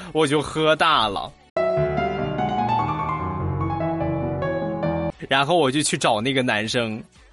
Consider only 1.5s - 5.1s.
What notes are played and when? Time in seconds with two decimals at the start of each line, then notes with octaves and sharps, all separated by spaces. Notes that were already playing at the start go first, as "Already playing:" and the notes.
1.56 F#3 E5
1.77 D2
1.97 G3 F5
2.18 B1
2.38 G#3 F#5
2.49 F#5
2.58 A#2 G#5
2.69 A5
2.79 D#2 C#6
2.88 D6
2.99 D#2 C#6
3.09 C6
3.19 F#2
3.39 F#1
3.60 E3 C#6
3.70 G#5
3.80 E3 E5
4.00 F#1 D5
4.21 B2
4.41 E3 C#5
4.62 G#3
4.83 E2 D5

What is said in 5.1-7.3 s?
然后我就去找那个男生，